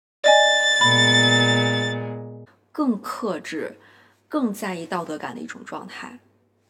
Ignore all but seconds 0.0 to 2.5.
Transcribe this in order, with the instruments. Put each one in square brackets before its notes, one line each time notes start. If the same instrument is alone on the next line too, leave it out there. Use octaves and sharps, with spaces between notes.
[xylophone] D5 D#5 G#5 [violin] A6
[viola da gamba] A#2 G#3 B3 [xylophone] B5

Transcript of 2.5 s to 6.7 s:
更克制、更在意道德感的一种状态。